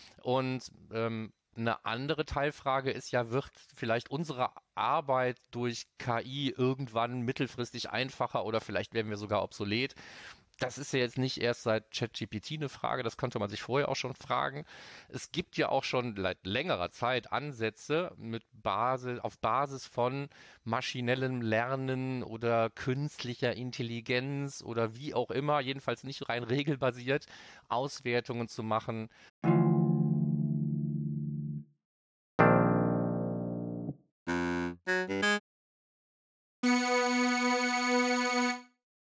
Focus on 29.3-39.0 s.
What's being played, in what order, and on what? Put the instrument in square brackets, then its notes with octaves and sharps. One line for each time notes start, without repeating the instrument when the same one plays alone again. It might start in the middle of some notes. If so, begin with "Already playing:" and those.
[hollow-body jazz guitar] D2 E3 F3
[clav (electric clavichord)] A#1 D#3 C4 D4
[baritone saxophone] F2
F#3
G2
G#3
[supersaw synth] B3 C#7